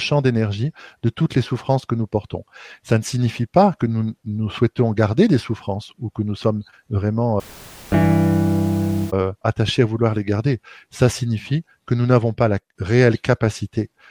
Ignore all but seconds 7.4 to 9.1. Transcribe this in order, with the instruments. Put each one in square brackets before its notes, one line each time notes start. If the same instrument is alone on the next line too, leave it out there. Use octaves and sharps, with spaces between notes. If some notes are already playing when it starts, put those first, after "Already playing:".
[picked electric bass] G2 E3